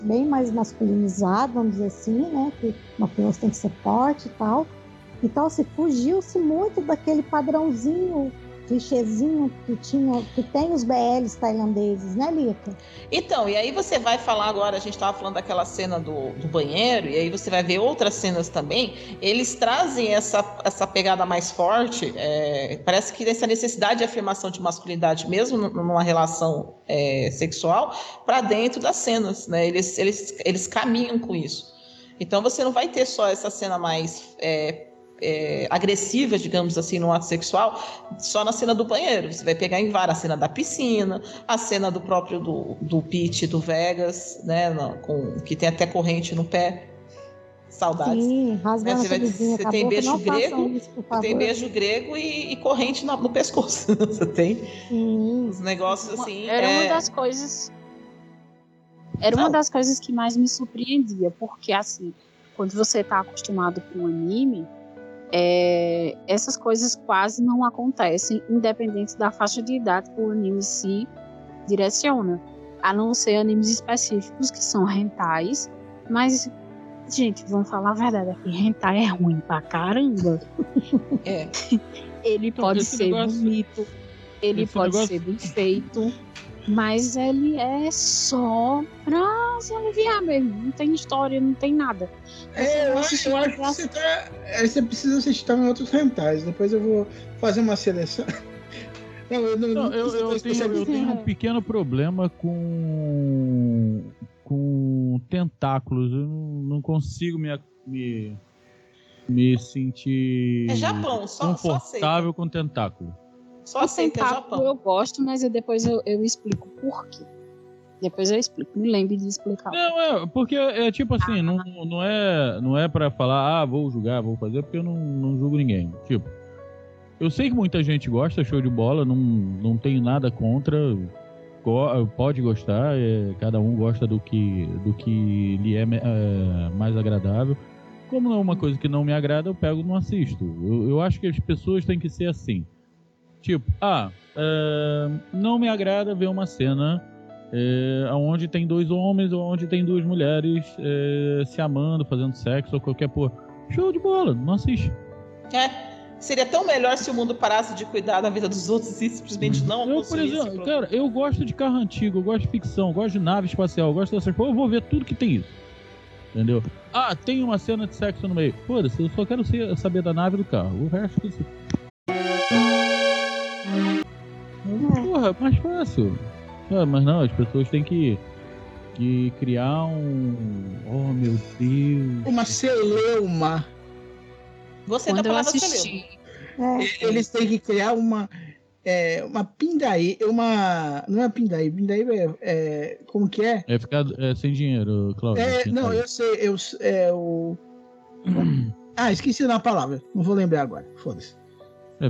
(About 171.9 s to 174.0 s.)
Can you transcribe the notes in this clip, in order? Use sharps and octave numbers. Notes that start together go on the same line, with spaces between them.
F#3 F4 F#4 C#5 G5
A#3 A4
G3 D#4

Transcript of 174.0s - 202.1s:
que se. Porra, mais fácil. Ah, mas não, as pessoas têm que, que criar um. Oh meu Deus. Uma celeuma. Você Quando da eu assisti, É, Eles têm que criar uma. É, uma pindaí, uma. Não é pindaí, pindaí é, é. Como que é? É ficar é, sem dinheiro, Cláudio. É, Tenta não, eu sei, eu, é o. Ah, esqueci da palavra. Não vou lembrar agora. Foda-se. É